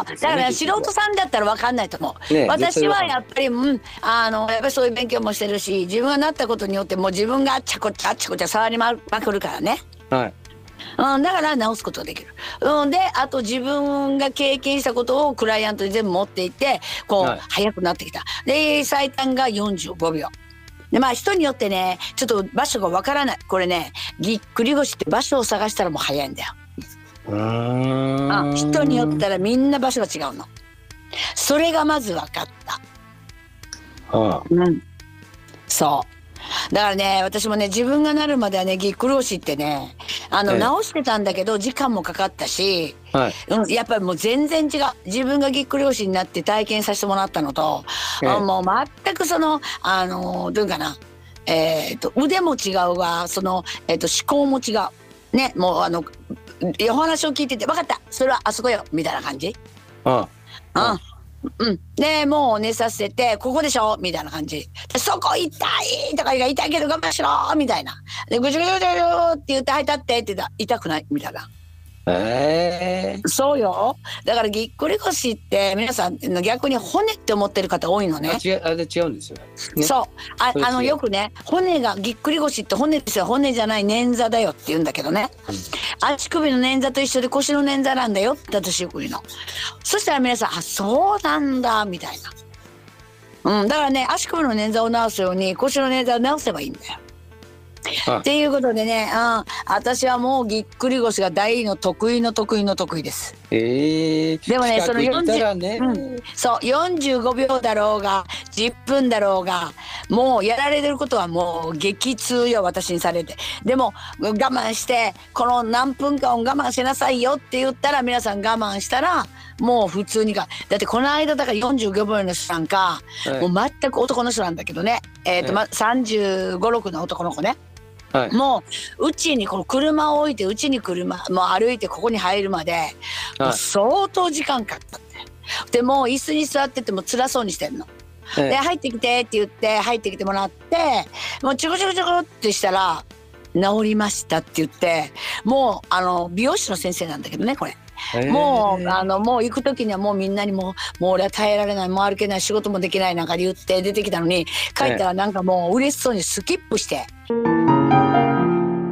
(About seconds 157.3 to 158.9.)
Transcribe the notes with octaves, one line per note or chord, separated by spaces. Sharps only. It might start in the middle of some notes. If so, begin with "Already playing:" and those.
Already playing: A#3
E3 A5
C#3 A#5
C#3 G5
A#3 F5
F3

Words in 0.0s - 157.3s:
だから素人さんだったら分かんないと思う、ね、私はやっぱり、うん、あのやっぱりそういう勉強もしてるし自分がなったことによってもう自分があっちゃこっちゃあっちゃこっちゃ触りまくるからね。はい。うん、だから直すことができる。うん、であと自分が経験したことをクライアントに全部持っていってこう、はい、早くなってきた。で最短が45秒。でまあ人によってねちょっと場所がわからないこれねぎっくり腰って場所を探したらもう早いんだよ。あ人によったらみんな場所が違うの。それがまず分かった。ああうん、そうだからね私もね自分がなるまではねぎっくり腰ってねあの、直してたんだけど時間もかかったし、はい、うん、やっぱりもう全然違う。自分がぎっくり腰になって体験させてもらったのと、あもう全くそのあのどういうかなえーと、腕も違うわその、えーと、思考も違う。ねもうあのお話を聞いてて分かったそれはあそこよみたいな感じ。ああ。うん。うんで、もう寝させて、ここでしょ？みたいな感じ。そこ痛いとか言う痛いけど我慢しろみたいな。で、ぐじゅぐじゅぐじゅって言って、はい、立ってって言ったら、痛くない？みたいな。えー、そうよ。だからぎっくり腰って皆さん逆に骨って思ってる方多いのね。違うあれ違うんですよ、ね、そうああのよくね骨がぎっくり腰って骨ですよ骨じゃない捻挫だよって言うんだけどね、うん、足首の捻挫と一緒で腰の捻挫なんだよって私よく言うの。そしたら皆さんあそうなんだみたいな。うん、だからね足首の捻挫を治すように腰の捻挫を治せばいいんだよ。っていうことでね、うん、私はもうぎっくり腰が大の得意の得意の得意です。えー、でもねその40、ね。うん、そう45秒だろうが10分だろうが もうやられてることはもう激痛よ私にされて。でも我慢してこの何分間を我慢しなさいよって言ったら皆さん我慢したらもう普通にか。だってこの間だから45秒の人なんか、はい、もう全く男の人なんだけどね。えっ、ー、と、ま、35、6の男の子ね。はい、もううちにこの車を置いてうちに車もう歩いてここに入るまで、はい、相当時間かかったってでもう椅子に座ってても辛そうにしてんの。で入ってきてって言って入ってきてもらってもうちょこちょこちょこってしたら治りましたって言ってもうあの美容師の先生なんだけどねこれ。もうあのもう行く時にはもうみんなにももう俺は耐えられないもう歩けない仕事もできないなんかで言って出てきたのに帰ったらなんかもう嬉しそうにスキップして